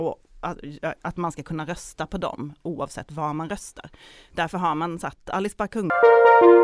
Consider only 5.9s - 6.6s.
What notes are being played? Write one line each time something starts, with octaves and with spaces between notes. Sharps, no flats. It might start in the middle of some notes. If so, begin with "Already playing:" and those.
Already playing: C5 D5 F5
A#4
A#4
F4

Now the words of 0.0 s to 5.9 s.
Och att, att man ska kunna rösta på dem oavsett var man röstar. Därför har man satt Alice Bah